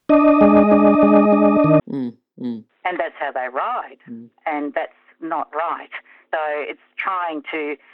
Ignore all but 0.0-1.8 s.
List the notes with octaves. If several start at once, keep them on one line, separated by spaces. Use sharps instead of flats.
D4 D#5
G#3
D4
G#3
D4
D#3